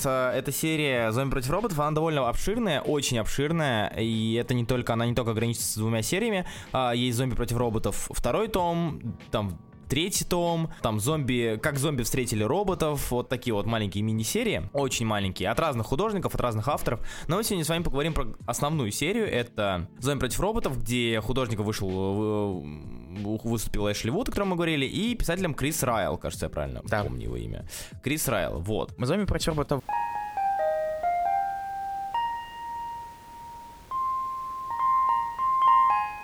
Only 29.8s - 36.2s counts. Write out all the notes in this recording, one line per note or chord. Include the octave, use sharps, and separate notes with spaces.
G#5
A#5
G#5
G5
D#5
F5
G5
A#5
C6
A#5
C6
A#5
C6
C6
A#5
G#5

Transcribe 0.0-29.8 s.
э, эта серия зомби против роботов, она довольно обширная, очень обширная, и это не только, она не только ограничивается двумя сериями. А, есть зомби против роботов второй том, там третий том, там зомби, как зомби встретили роботов, вот такие вот маленькие мини-серии, очень маленькие, от разных художников, от разных авторов. Но мы сегодня с вами поговорим про основную серию, это зомби против роботов, где художником вышел, э, выступил Эшли Вуд, о котором мы говорили, и писателем Крис Райл, кажется, я правильно да. помню его имя. Крис Райл, вот. Зомби против роботов